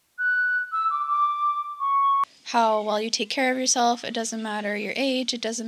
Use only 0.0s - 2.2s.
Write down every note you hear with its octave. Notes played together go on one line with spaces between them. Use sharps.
F#6
E6
D6
D6
C#6